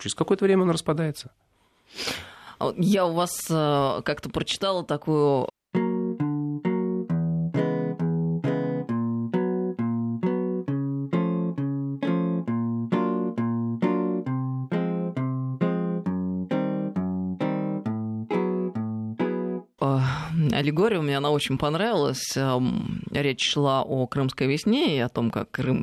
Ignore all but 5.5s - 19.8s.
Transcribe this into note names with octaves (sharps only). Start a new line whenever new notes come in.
F#3 A#3
D3
F#3 A#3
E2
C#3 E3 G#3 B3
E2
C#3 E3 G#3 B3
A#2
F#3 B3
A#2
F#3 B3
C#3
F3 A3 C#4
C#3
F3 A3 C#4
A#2
F#3 A#3 D4 F4
A#2
F#3 A#3 D4 F4
C3
F3 G#3 C4
C3
F3 G#3 C4
F#2
D#3 G3 C4
F#2
D#3 G3 C4
A2
F#3 B3 E4 G#4
A2
F#3 B3 E4 G#4